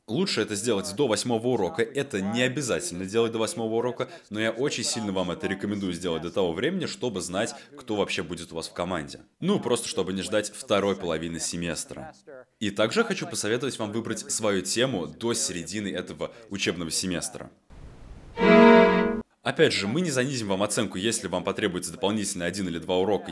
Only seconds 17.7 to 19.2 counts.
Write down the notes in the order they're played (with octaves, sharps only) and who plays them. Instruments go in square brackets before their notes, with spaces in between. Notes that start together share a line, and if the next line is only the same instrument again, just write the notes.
[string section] F#3 G#3 A#3 E4 A#4